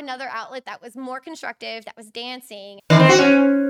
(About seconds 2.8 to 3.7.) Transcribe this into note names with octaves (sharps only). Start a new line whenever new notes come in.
D#3
C4
F#4
C#4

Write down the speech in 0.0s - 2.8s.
another outlet that was more constructive, that was dancing.